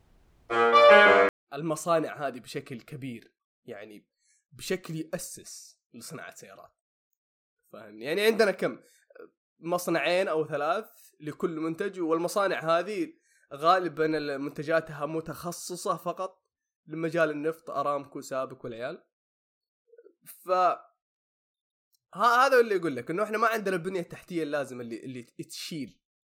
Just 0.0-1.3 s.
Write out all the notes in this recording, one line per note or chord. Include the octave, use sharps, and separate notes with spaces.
A#2
D5
G#3
G2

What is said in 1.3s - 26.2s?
المصانع هذه بشكل كبير. يعني بشكل يأسس لصناعة سيارات فاهمني؟ يعني عندنا كم؟ مصنعين أو ثلاث لكل منتج والمصانع هذه غالبا منتجاتها متخصصة فقط لمجال النفط أرامكو سابك والعيال ف ها هذا اللي يقول لك إنه إحنا ما عندنا البنية التحتية اللازمة اللي اللي تشيل